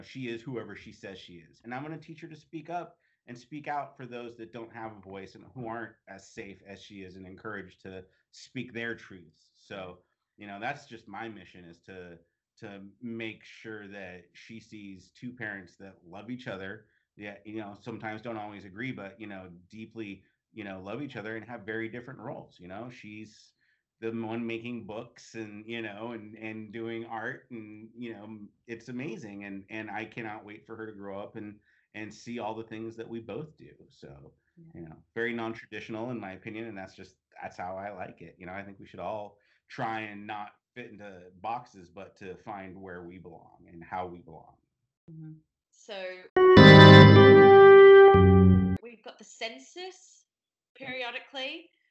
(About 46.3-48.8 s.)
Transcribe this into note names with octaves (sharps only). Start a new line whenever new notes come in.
F#4
G#2 D#3 G3 C4 B5 A6
G4
F#2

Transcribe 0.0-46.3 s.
she is whoever she says she is, and I'm going to teach her to speak up and speak out for those that don't have a voice and who aren't as safe as she is and encouraged to speak their truths. So, you know, that's just my mission is to to make sure that she sees two parents that love each other. Yeah, you know, sometimes don't always agree, but you know, deeply, you know, love each other and have very different roles. You know, she's the one making books and you know and and doing art and you know it's amazing and and I cannot wait for her to grow up and and see all the things that we both do. So, Yeah. you know, very non-traditional in my opinion and that's just that's how I like it. You know, I think we should all try and not fit into boxes but to find where we belong and how we belong. Mhm. So